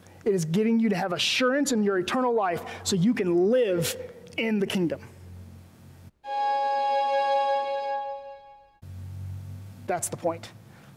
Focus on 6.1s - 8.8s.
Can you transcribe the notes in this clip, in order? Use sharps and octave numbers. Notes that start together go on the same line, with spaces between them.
C#5 G#5